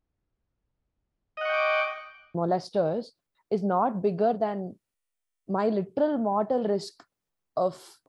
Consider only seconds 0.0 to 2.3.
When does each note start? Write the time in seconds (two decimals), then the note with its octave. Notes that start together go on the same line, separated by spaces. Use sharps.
1.37 D#5
1.41 F#5
1.45 C#6
1.49 G5
1.53 D6